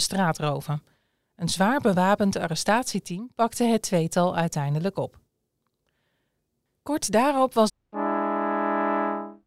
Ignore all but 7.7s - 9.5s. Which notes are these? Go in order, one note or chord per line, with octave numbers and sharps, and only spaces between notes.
G#3 D4 E4